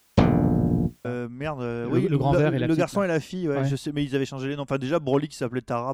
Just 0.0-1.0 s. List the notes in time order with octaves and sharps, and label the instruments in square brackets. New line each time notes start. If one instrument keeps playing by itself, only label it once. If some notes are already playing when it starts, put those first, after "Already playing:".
[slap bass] E1 A#1 G2 D3